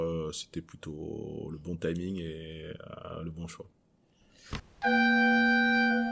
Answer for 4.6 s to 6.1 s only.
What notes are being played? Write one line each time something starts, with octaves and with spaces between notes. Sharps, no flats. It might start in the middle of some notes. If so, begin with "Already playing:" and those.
A#3 B4 G5